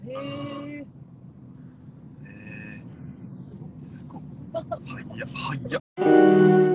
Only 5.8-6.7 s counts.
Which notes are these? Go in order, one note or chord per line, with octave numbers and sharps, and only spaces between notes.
D#3 G3 F#4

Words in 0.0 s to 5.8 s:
へえへえ。すごい。はや、はや。